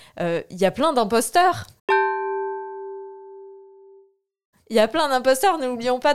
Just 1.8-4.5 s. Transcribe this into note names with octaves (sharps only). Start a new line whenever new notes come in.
G4 A5 G6